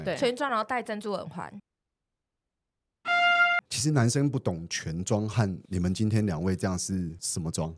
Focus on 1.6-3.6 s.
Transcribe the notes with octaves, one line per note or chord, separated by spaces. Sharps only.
F5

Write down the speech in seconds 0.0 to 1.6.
对，全妆然后戴珍珠耳环。